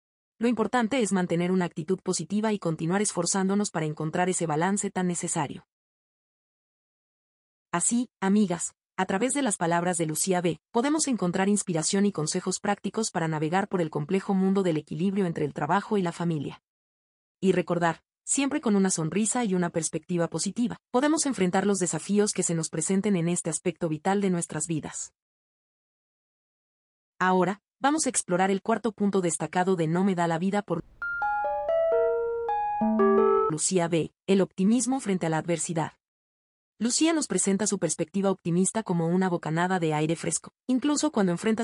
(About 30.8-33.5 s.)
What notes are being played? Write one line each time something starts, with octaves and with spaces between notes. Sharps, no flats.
F6
G#5
D5
E5
A#4
G#5
A3
G4
A4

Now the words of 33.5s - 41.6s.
Lucía B., el optimismo frente a la adversidad. Lucía nos presenta su perspectiva optimista como una bocanada de aire fresco, incluso cuando enfrenta